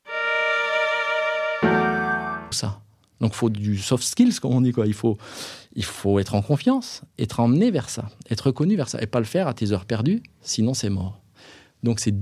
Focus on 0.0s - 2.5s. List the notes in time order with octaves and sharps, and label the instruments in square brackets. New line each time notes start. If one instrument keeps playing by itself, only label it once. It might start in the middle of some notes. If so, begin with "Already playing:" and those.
[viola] A#4 D5 [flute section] D#5
[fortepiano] E2 F#3 A3 [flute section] F#5 D6 G6